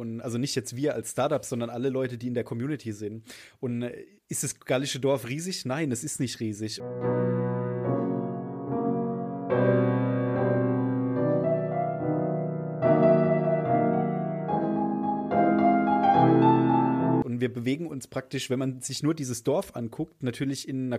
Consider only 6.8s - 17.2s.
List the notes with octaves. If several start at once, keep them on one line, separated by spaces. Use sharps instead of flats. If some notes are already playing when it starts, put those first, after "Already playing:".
Already playing: B2 F#3 B3
B2 F#3 B3
C#3 F#3 A#3 C#5
C#3 F#3 A#3
B2 G3 C4 C5
B2 G3 C4
D#3 F#3 B3 D5
E5
F5
D#3 F#3 B3
D#3 F#3 A#3 E5
E5
E5
E5
D#3 F#3 A#3 F5
F#5
E3 G#3 C4 G#5
G#5
G#5
E3 G#3 C4 F5
F5
G#5
G5
C3 E3 A3 G#5
A5
G#5
C3 E3 A3